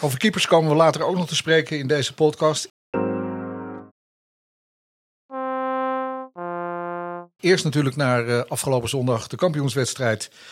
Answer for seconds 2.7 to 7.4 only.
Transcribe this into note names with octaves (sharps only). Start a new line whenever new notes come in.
G#2 F#3 C4 A#4 C5 E7
C4
F3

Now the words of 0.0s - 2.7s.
Over keepers komen we later ook nog te spreken in deze podcast.